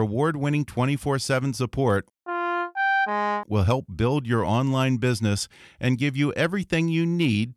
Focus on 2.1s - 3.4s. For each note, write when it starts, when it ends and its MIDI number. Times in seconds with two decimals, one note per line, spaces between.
2.27 2.65 65
2.76 3.03 79
3.07 3.40 56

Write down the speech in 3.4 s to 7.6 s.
will help build your online business and give you everything you need